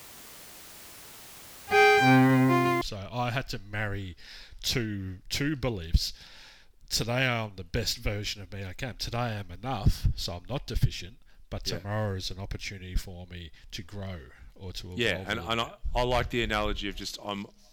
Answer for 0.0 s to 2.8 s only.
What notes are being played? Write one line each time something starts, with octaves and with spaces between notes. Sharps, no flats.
G#4 G5
C3
F4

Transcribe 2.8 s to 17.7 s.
So I had to marry two two beliefs. Today I'm the best version of me I can. Today I am enough, so I'm not deficient. But Yeah. tomorrow is an opportunity for me to grow or to evolve. yeah and, and. I, I like the analogy of just i'm